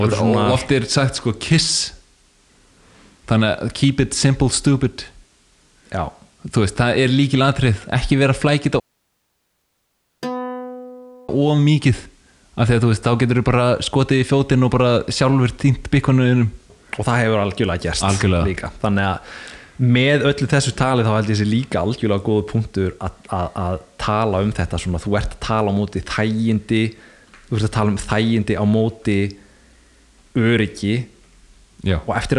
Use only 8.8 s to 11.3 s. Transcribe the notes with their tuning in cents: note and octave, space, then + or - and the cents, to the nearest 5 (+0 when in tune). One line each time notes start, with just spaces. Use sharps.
B3 +25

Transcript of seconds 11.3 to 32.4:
of mikið af því að þú veist, þá getur þú bara skotið í fjótin og bara sjálfur týnt byggunuðinum og það hefur algjörlega gerst Algjörlega. líka. Þannig að með öllu þessu tali þá held ég sér líka algjörlega góðu punktur að, tala um þetta svona, þú ert að tala á móti þægindi þú ert að tala um þægindi á móti öryggi. Já, og eftir